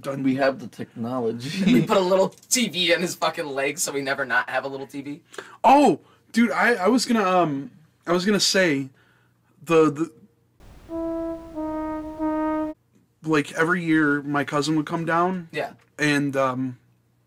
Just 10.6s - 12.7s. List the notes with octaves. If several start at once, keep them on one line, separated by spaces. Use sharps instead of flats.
E4
D#4
D#4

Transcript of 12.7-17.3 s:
like every year my cousin would come down Yeah. and um